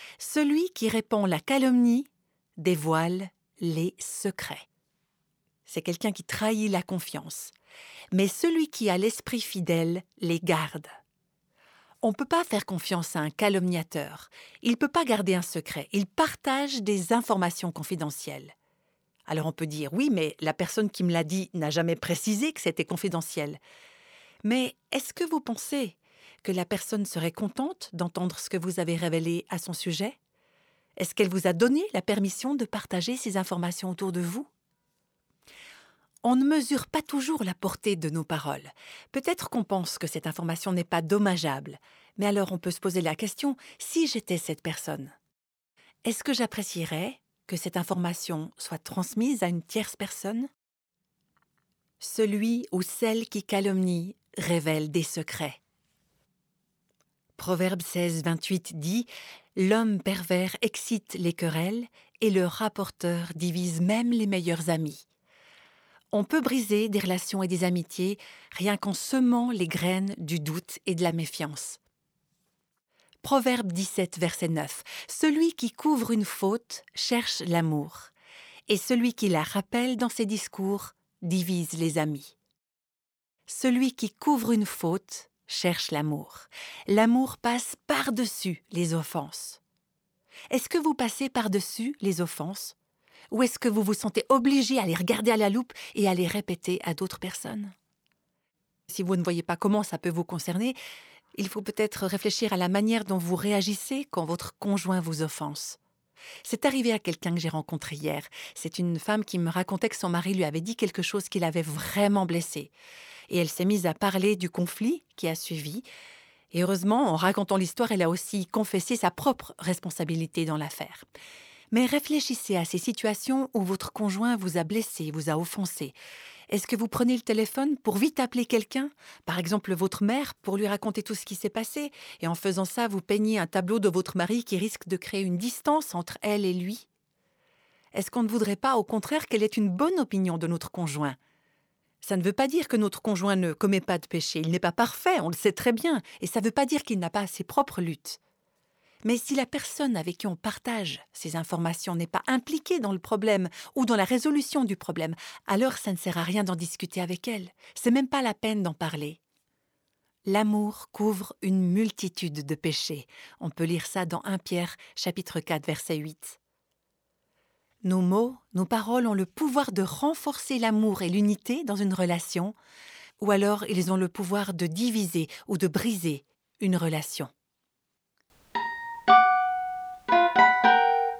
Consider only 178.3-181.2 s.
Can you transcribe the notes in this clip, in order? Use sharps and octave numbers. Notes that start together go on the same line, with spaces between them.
A#5
F#5 D6
F4 B4
F#5 B5
A#4 F#5 G5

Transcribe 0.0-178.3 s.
Celui qui répand la calomnie dévoile les secrets. C'est quelqu'un qui trahit la confiance. Mais celui qui a l'esprit fidèle les garde. On ne peut pas faire confiance à un calomniateur. Il ne peut pas garder un secret. Il partage des informations confidentielles. Alors on peut dire oui, mais la personne qui me l'a dit n'a jamais précisé que c'était confidentiel. Mais est-ce que vous pensez que la personne serait contente d'entendre ce que vous avez révélé à son sujet? Est-ce qu'elle vous a donné la permission de partager ces informations autour de vous? On ne mesure pas toujours la portée de nos paroles. Peut-être qu'on pense que cette information n'est pas dommageable, mais alors on peut se poser la question, si j'étais cette personne, est-ce que j'apprécierais que cette information soit transmise à une tierce personne? Celui ou celle qui calomnie révèle des secrets. Proverbe 16, 28 dit L'homme pervers excite les querelles et le rapporteur divise même les meilleurs amis. On peut briser des relations et des amitiés rien qu'en semant les graines du doute et de la méfiance. Proverbe 17, verset 9. Celui qui couvre une faute cherche l'amour, et celui qui la rappelle dans ses discours divise les amis. Celui qui couvre une faute cherche l'amour. L'amour passe par-dessus les offenses. Est-ce que vous passez par-dessus les offenses? Ou est-ce que vous vous sentez obligé à les regarder à la loupe et à les répéter à d'autres personnes? Si vous ne voyez pas comment ça peut vous concerner, il faut peut-être réfléchir à la manière dont vous réagissez quand votre conjoint vous offense. C'est arrivé à quelqu'un que j'ai rencontré hier. C'est une femme qui me racontait que son mari lui avait dit quelque chose qui l'avait vraiment blessée. Et elle s'est mise à parler du conflit qui a suivi. Et heureusement, en racontant l'histoire, elle a aussi confessé sa propre responsabilité dans l'affaire. Mais réfléchissez à ces situations où votre conjoint vous a blessé, vous a offensé. Est-ce que vous prenez le téléphone pour vite appeler quelqu'un, par exemple votre mère, pour lui raconter tout ce qui s'est passé, et en faisant ça, vous peignez un tableau de votre mari qui risque de créer une distance entre elle et lui Est-ce qu'on ne voudrait pas, au contraire, qu'elle ait une bonne opinion de notre conjoint? Ça ne veut pas dire que notre conjoint ne commet pas de péché, il n'est pas parfait, on le sait très bien, et ça ne veut pas dire qu'il n'a pas ses propres luttes. Mais si la personne avec qui on partage ces informations n'est pas impliquée dans le problème ou dans la résolution du problème, alors ça ne sert à rien d'en discuter avec elle. C'est même pas la peine d'en parler. L'amour couvre une multitude de péchés. On peut lire ça dans 1 Pierre chapitre 4 verset 8. Nos mots, nos paroles ont le pouvoir de renforcer l'amour et l'unité dans une relation, ou alors ils ont le pouvoir de diviser ou de briser une relation.